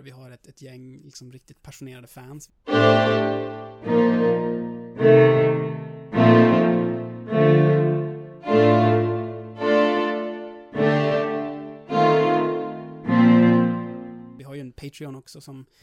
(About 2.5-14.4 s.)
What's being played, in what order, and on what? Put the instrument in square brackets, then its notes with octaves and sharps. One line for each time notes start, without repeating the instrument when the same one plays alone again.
[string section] A2 A3 D4 G4 C5
A#2 F3 A#3 D#4
C3 D#3 A3
A#2 F3 A3 C4 D#4
D3 F3 A3
A2 A3 D4 F4
A3 D4 F4 A4 D5
D3 A3 D4 G4
D#3 A3 C4 F4
A#2 F3 C4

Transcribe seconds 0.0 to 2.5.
Vi har ett, ett gäng liksom riktigt passionerade fans.